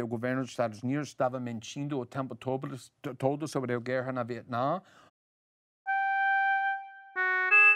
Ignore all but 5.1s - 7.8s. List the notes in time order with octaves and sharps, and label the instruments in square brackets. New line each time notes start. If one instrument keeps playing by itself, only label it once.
[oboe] G5
F#4
[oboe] G#4 [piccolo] E7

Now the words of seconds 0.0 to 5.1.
o governo dos Estados Unidos estava mentindo o tempo todo, todo sobre a guerra na Vietnã.